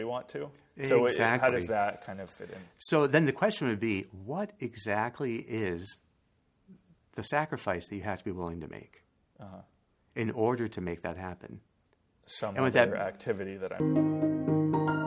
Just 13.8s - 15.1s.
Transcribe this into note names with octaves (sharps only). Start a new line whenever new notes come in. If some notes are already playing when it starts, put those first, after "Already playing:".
Already playing: D#3 C4
D#4
D#4
D#3
D#3 A#5
F6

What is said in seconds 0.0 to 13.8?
want to. So exactly. it, how does that kind of fit in? So then the question would be what exactly is the sacrifice that you have to be willing to make uh-huh. in order to make that happen. Some and with other that, activity that I'm